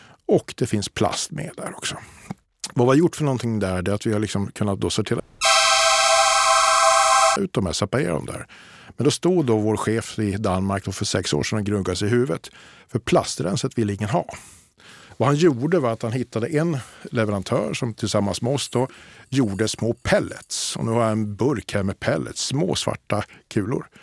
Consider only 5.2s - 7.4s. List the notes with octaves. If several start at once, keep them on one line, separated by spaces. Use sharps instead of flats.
E5 G5 C6 C#6 D#6 E6